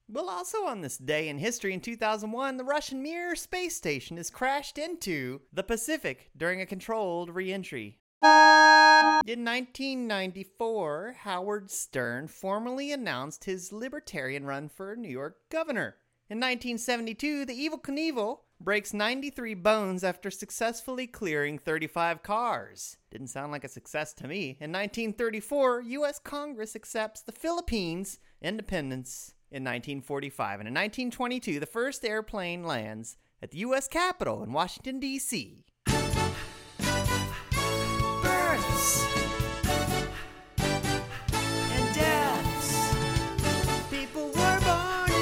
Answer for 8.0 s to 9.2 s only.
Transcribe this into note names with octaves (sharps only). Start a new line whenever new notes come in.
D#4 G#5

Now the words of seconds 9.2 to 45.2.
In 1994, Howard Stern formally announced his libertarian run for New York governor. In 1972, the Evel Knievel breaks 93 bones after successfully clearing 35 cars. Didn't sound like a success to me. In 1934, U.S. Congress accepts the Philippines' independence in 1945. And in 1922, the first airplane lands at the U.S. Capitol in Washington, D.C. Births